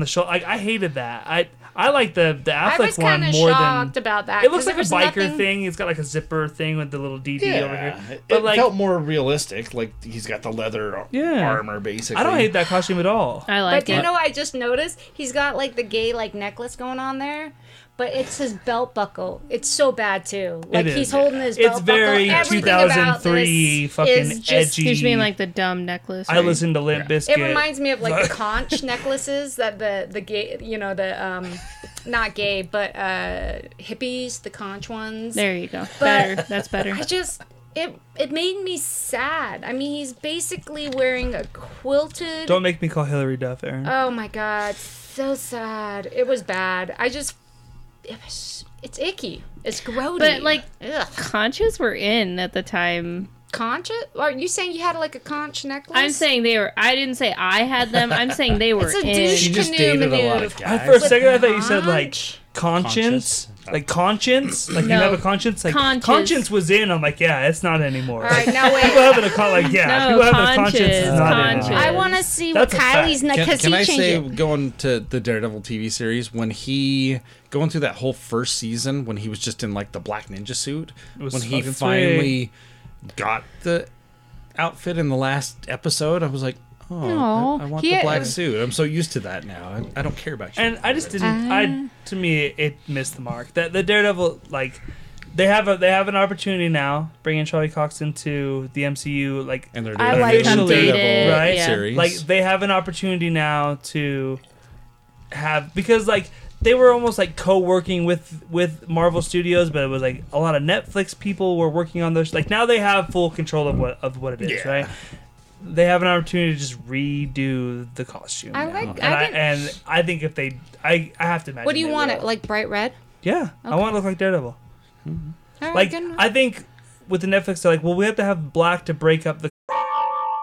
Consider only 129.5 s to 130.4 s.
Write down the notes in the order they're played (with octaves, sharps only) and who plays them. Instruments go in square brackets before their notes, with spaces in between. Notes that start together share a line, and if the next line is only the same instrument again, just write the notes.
[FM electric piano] C5 C#5 A5 A#5 C#6 D6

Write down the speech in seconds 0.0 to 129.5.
the shoulder. Like I hated that. I I like the the I Affleck was one more shocked than. about that. It looks like a biker nothing- thing. It's got like a zipper thing with the little DD over here. it, But it like, felt more realistic. Like he's got the leather Yeah. armor, basically. I don't hate that costume at all. I like But do it. you know what I just noticed? He's got like the gay like necklace going on there. But it's his belt buckle. It's so bad too. Like is. he's holding his It's belt very buckle. Everything about 2003 fucking is just- edgy. you just mean like the dumb necklace. I listen to Limp Yeah. Bizkit. It reminds me of like the conch necklaces that the the gay, you know, the um, not gay, but uh, hippies, the conch ones. There you go. But- better. That's better. I just it it made me sad. I mean, he's basically wearing a quilted. Don't make me call Hilary Duff, Aaron. Oh my god, so sad. It was bad. I just it was it's icky. It's grody. But, like- Ugh. Conches were in at the time. conch. Are you saying you had like a conch necklace? I'm saying they were. I didn't say I had them. I'm saying they were It's a in. douche She just canoe dated a lot maneuver. of I, guys. for a With second, I thought you said like conscience, Conscious? Like conscience, like you No. have a conscience. Like Conscious. conscience was in. I'm like, yeah, it's not anymore. All right, now people wait. having a con- like, yeah, No, people having a conscience is conscious, not conscious. anymore. I want to see That's what a fact. Kylie's Can, because can I changed say, it. going to the Daredevil TV series, when he going through that whole first season, when he was just in like the black ninja suit, was when he fucking finally got the outfit in the last episode, I was like, oh, I, I want he- the black suit. I'm so used to that now. I, I don't care about you. and I just didn't. I uh. to me, it missed the mark. That the Daredevil, like, they have a they have an opportunity now bringing Charlie Cox into the MCU. Like, and they're I doing like a. Daredevil right? yeah. series. like they have an opportunity now to have because like they were almost like co-working with with Marvel Studios, but it was like a lot of Netflix people were working on those. Like now they have full control of what of what it is, Yeah. right? They have an opportunity to just redo the costume. I now. like- and I I, and I think if they, I I have to imagine. What do you want will. it like bright red? Yeah, I want to look like Daredevil. All right, Like good enough. I think with the Netflix, they're like, well, we have to have black to break up the